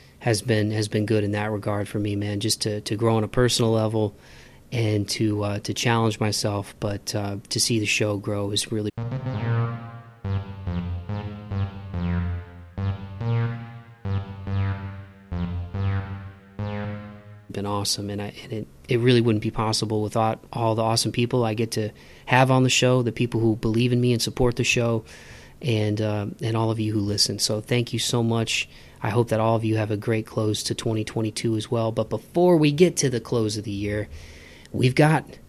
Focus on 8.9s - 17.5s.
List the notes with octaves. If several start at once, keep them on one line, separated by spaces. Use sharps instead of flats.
A#2
C3
C3
G#2
A#2
G2
F2
G#2
G2
F2
G2
A#2
G2
G2
F2
G2
G#2